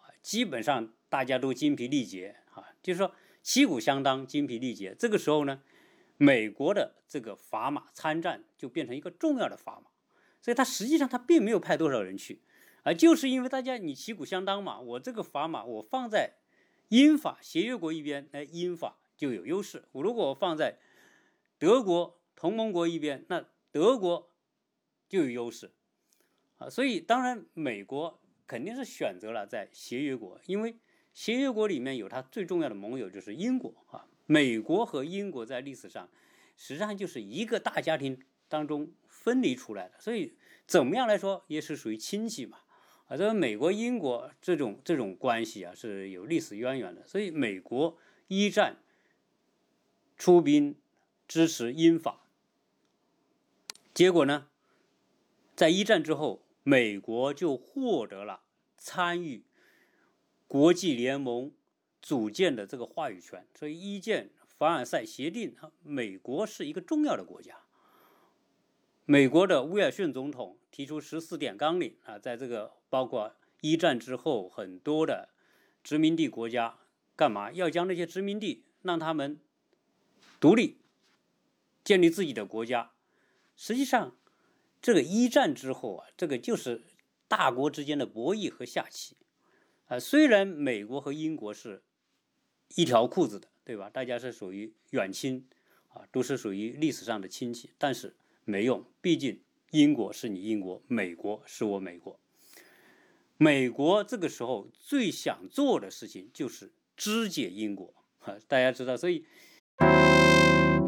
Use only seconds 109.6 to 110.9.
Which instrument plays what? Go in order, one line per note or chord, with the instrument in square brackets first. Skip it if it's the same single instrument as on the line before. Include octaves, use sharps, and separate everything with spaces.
[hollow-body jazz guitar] D#2 [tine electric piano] F#3 C4 E4 [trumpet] C5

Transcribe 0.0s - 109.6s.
基本上大家都精疲力竭啊，就是说旗鼓相当，精疲力竭。这个时候呢，美国的这个砝码参战就变成一个重要的砝码，所以他实际上他并没有派多少人去，啊，就是因为大家你旗鼓相当嘛，我这个砝码我放在英法协约国一边，哎，英法就有优势；我如果放在德国同盟国一边，那德国。就有优势啊，所以当然美国肯定是选择了在协约国，因为协约国里面有它最重要的盟友就是英国啊。美国和英国在历史上实际上就是一个大家庭当中分离出来的，所以怎么样来说也是属于亲戚嘛啊。这个美国英国这种这种关系啊是有历史渊源的，所以美国一战出兵支持英法，结果呢？在一战之后，美国就获得了参与国际联盟组建的这个话语权。所以，一建凡尔赛协定，美国是一个重要的国家。美国的威尔逊总统提出十四点纲领啊，在这个包括一战之后很多的殖民地国家，干嘛要将那些殖民地让他们独立，建立自己的国家？实际上。这个一战之后啊，这个就是大国之间的博弈和下棋，啊，虽然美国和英国是一条裤子的，对吧？大家是属于远亲，啊，都是属于历史上的亲戚，但是没用，毕竟英国是你英国，美国是我美国。美国这个时候最想做的事情就是肢解英国，啊， 大家知道，所以